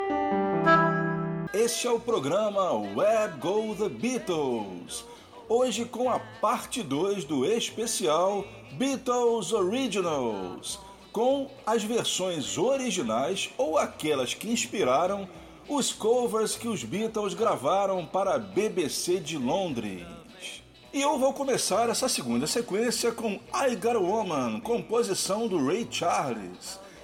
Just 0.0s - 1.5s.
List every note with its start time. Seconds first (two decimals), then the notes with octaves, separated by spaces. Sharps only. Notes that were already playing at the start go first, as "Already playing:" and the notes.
Already playing: G4
0.10 D4
0.31 G3
0.53 E3
0.65 E4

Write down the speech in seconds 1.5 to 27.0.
Este é o programa Web Go The Beatles. Hoje com a parte 2 do especial Beatles Originals com as versões originais ou aquelas que inspiraram os covers que os Beatles gravaram para a BBC de Londres. E eu vou começar essa segunda sequência com I Got a Woman, composição do Ray Charles.